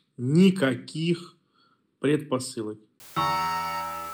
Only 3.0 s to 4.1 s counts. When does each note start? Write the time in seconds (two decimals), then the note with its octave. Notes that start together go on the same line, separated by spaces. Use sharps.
3.16 E2 F#5 A#5 B5 C#6 E6